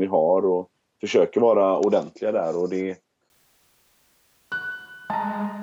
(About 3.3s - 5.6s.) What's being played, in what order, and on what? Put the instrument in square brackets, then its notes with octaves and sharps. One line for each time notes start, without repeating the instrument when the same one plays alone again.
[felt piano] F#6
[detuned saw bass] G#3 [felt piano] A5 A#5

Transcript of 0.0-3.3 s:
vi har och försöker vara ordentliga där. Och det,